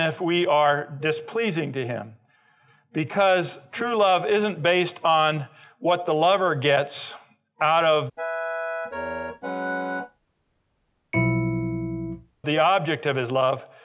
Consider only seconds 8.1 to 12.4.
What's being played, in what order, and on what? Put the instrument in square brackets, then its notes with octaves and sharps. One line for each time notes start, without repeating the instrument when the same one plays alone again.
[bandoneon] B4 E5 G#5
E2 A#4 C#5
F#3 G#3 C#4 B4 F#5
[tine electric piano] B1 F3 E4 C#7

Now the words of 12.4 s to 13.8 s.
the object of his love,